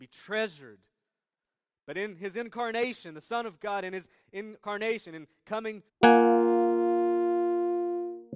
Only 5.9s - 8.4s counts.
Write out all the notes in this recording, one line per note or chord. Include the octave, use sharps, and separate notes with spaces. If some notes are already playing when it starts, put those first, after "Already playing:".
A#3 F4 F#5 G#5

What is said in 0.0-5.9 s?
be treasured. But in his incarnation, the Son of God, in his incarnation, in coming